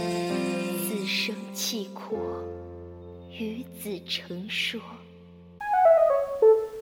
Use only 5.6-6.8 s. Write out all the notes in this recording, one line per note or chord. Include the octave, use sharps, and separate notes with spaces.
G#5
F#5
E5
D#5
C#5
A4